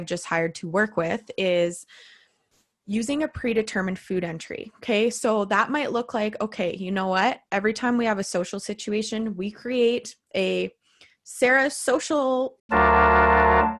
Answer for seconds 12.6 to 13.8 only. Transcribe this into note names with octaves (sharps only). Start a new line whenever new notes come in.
D2 F#3 D4 F4 A#4 A5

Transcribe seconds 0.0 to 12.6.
just hired to work with is using a predetermined food entry. Okay, so that might look like okay, you know what? Every time we have a social situation, we create a Sarah social